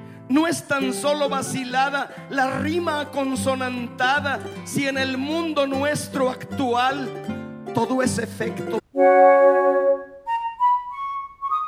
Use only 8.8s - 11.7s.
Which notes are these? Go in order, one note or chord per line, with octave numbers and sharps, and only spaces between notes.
C#4 F#4 C#5 F#5
A#5
B5
C#6
C#6
D#6